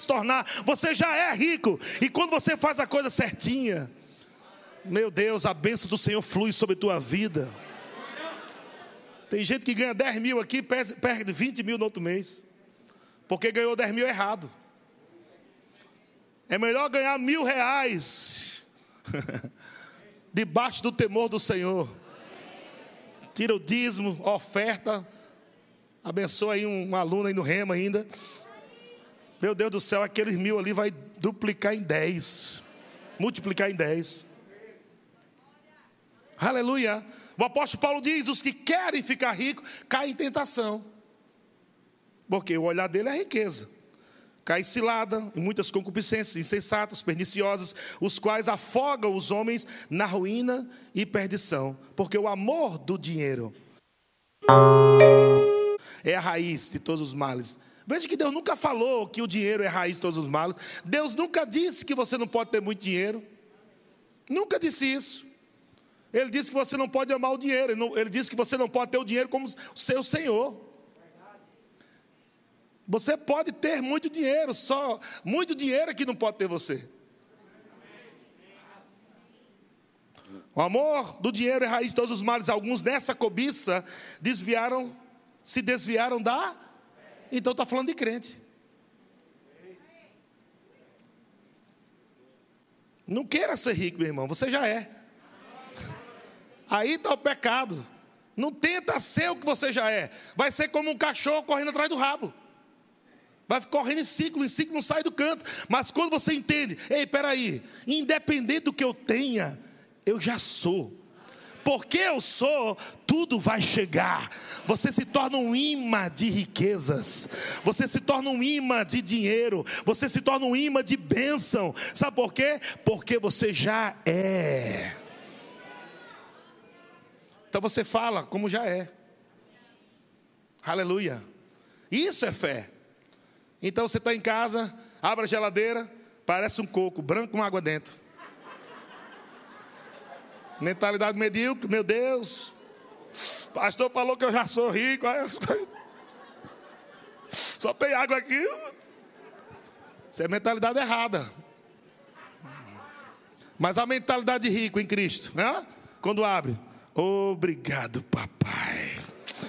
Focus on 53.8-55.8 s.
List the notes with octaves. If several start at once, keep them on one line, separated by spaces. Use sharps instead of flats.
C3 G#4 C#5
C#5 D#5 D7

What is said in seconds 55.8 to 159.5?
é a raiz de todos os males. Veja que Deus nunca falou que o dinheiro é a raiz de todos os males. Deus nunca disse que você não pode ter muito dinheiro. Nunca disse isso. Ele disse que você não pode amar o dinheiro. Ele disse que você não pode ter o dinheiro como seu senhor. Você pode ter muito dinheiro, só muito dinheiro é que não pode ter você. O amor do dinheiro é raiz de todos os males. Alguns nessa cobiça desviaram, se desviaram da. Então está falando de crente. Não queira ser rico, meu irmão, você já é. Aí está o pecado. Não tenta ser o que você já é. Vai ser como um cachorro correndo atrás do rabo. Vai correndo em ciclo, em ciclo não sai do canto. Mas quando você entende, ei, peraí, independente do que eu tenha, eu já sou. Porque eu sou, tudo vai chegar. Você se torna um imã de riquezas. Você se torna um imã de dinheiro. Você se torna um imã de bênção. Sabe por quê? Porque você já é. Então você fala como já é. Aleluia. Isso é fé. Então você está em casa, abre a geladeira, parece um coco, branco com água dentro. Mentalidade medíocre, meu Deus. Pastor falou que eu já sou rico. Só tem água aqui. Isso é mentalidade errada. Mas a mentalidade de rico em Cristo, né? Quando abre, obrigado, papai.